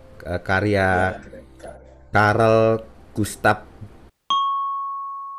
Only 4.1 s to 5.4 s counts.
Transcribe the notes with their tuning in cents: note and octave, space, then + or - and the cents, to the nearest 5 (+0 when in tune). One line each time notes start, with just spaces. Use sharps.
C#6 -10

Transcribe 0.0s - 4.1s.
uh, karya Karel Gustav